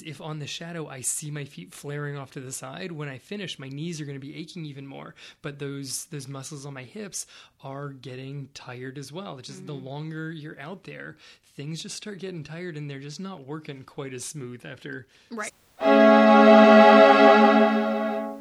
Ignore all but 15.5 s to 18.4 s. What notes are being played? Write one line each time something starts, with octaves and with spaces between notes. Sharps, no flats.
A3 C#4 G#4 E5 F#5